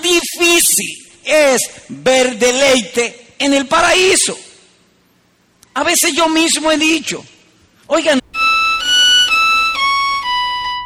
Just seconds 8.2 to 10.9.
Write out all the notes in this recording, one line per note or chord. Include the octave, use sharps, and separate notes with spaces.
E6
F#6
E6
C#6
B5